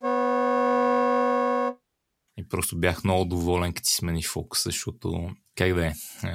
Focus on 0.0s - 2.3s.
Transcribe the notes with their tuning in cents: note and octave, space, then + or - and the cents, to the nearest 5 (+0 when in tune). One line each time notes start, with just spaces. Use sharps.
B3 +0 C#5 -30